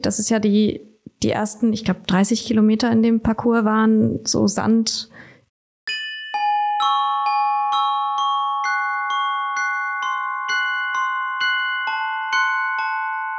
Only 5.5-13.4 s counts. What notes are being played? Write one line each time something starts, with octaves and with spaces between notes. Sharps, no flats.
A6 D#7 F#7
G#5
C#6 E6
G#5
C#6 E6
C#6
F#6 C7
C#6
F#6 C7
C6
F#6 C7 F#7
C6
F#6 C7 F#7
A5
C6 F#6 C#7
A5